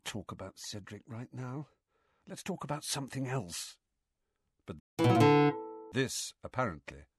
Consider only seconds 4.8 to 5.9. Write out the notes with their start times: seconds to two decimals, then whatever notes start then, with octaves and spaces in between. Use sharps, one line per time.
4.99 E3
5.04 B2
5.09 F#3
5.15 A#2
5.20 D3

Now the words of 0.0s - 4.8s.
talk about Cedric right now. Let's talk about something else. But